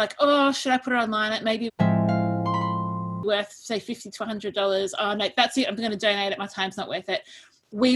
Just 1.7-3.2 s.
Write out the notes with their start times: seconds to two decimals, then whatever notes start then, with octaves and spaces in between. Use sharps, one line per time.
1.79 A2 F3 G#3 C4 E5
2.09 F5
2.46 C6
2.54 B5
2.61 C6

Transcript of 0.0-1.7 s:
like, oh, should I put it online? It may be